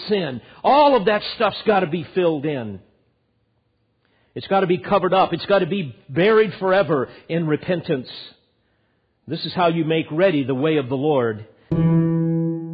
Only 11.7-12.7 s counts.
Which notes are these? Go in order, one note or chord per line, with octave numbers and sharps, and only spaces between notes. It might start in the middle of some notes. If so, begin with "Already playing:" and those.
E3